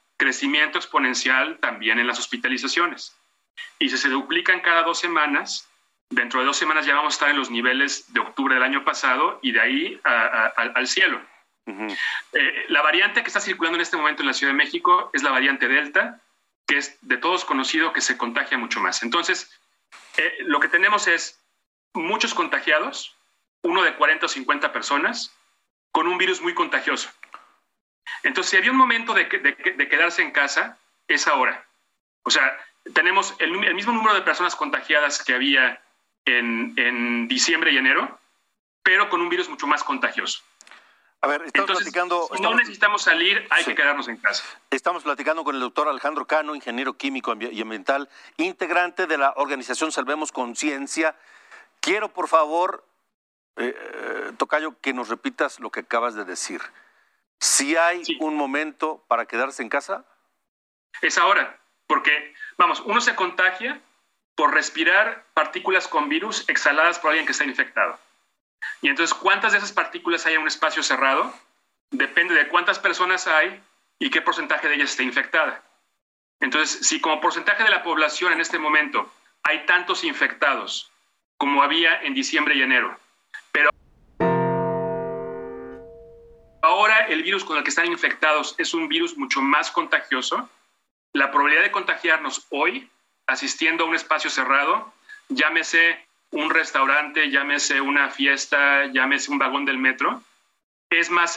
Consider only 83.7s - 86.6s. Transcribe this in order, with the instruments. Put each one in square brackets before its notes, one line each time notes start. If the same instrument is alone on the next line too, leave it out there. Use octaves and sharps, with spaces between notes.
[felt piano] C3 F3 [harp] A#4 E5 A#5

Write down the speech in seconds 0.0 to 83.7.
crecimiento exponencial también en las hospitalizaciones. Y si se duplican cada dos semanas, dentro de dos semanas ya vamos a estar en los niveles de octubre del año pasado y de ahí al cielo. Eh, la variante que está circulando en este momento en la Ciudad de México es la variante Delta, que es de todos conocido que se contagia mucho más. Entonces, eh, lo que tenemos es muchos contagiados, uno de 40 o 50 personas, con un virus muy contagioso. Entonces, si había un momento de, quedarse en casa, es ahora. O sea, tenemos el, mismo número de personas contagiadas que había en, diciembre y enero, pero con un virus mucho más contagioso. A ver, estamos platicando. no necesitamos salir, hay que quedarnos en casa. Estamos platicando con el doctor Alejandro Cano, ingeniero químico y ambiental, integrante de la organización Salvemos Conciencia. Quiero, por favor, eh, eh, Tocayo, que nos repitas lo que acabas de decir. Si hay un momento para quedarse en casa. Es ahora, porque, vamos, uno se contagia por respirar partículas con virus exhaladas por alguien que está infectado. Y entonces, ¿cuántas de esas partículas hay en un espacio cerrado? Depende de cuántas personas hay y qué porcentaje de ellas está infectada. Entonces, si como porcentaje de la población en este momento hay tantos infectados como había en diciembre y enero, pero